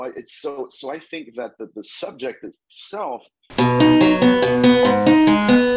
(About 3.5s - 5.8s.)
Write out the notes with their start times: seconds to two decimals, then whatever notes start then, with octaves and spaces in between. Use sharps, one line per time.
3.58 B2
3.80 D#4
4.01 F#3
4.22 B3
4.42 B2
4.64 B3
4.85 G#2
5.06 D#4
5.27 G#3
5.48 B3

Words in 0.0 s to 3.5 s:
It's so so i think that the, the subject itself